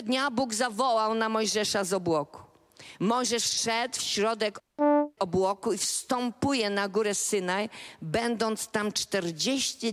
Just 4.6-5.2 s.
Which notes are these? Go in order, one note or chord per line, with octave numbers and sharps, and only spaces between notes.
D4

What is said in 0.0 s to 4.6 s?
dnia Bóg zawołał na Mojżesza z obłoku. Mojżesz szedł w środek